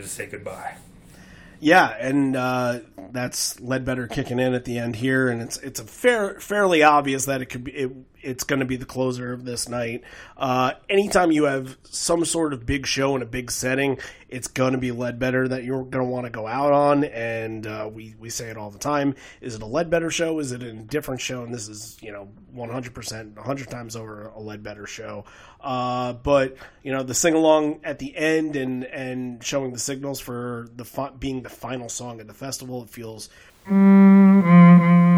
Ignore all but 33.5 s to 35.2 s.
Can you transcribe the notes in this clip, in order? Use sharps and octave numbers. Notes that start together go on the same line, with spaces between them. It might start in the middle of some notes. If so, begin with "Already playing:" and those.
G3
F3
F3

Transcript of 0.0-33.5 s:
to say goodbye. Yeah, and uh, that's Ledbetter kicking in at the end here, and it's it's a fair fairly obvious that it could be it, it's going to be the closer of this night. Uh, anytime you have some sort of big show in a big setting, it's going to be Ledbetter that you're going to want to go out on, and uh, we we say it all the time. Is it a Ledbetter show? Is it a different show? And this is you know 100 percent 100 times over a Ledbetter show. Uh, but you know the sing along at the end and and showing the signals for the fi- being the final song at the festival, it feels